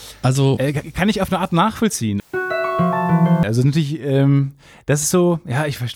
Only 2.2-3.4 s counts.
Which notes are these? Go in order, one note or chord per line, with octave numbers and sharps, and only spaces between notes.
F#4
E5
C#6
F3
A5
E3
C5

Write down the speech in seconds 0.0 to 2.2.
Also äh, kann ich auf eine Art nachvollziehen.